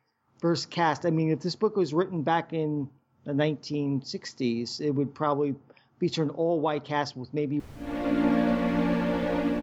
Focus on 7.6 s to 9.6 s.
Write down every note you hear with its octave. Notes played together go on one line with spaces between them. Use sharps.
F3 A#3 C#4 D4